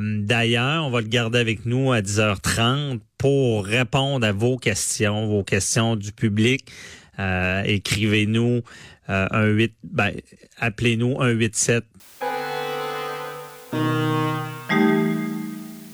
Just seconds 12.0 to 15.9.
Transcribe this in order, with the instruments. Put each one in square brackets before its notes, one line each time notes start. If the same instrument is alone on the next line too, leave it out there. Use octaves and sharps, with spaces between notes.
[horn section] D3 B3 C4 [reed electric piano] B4 G#5
[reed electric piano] B2 D#4 [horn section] D#3
[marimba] E3 G3 A3 D#4 G4